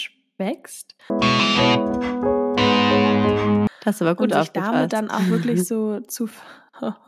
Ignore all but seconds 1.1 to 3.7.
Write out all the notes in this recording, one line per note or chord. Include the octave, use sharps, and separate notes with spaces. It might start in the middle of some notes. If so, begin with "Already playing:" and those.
Already playing: G#3 B3 E4 C#5
B2 G#3
E3
B2 B3 E4 C#5
B3
G#4 C#5
G#2 B3
G#4 C#5
G#3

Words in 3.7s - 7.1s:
Das ist aber gut Und sich damit dann auch wirklich so zu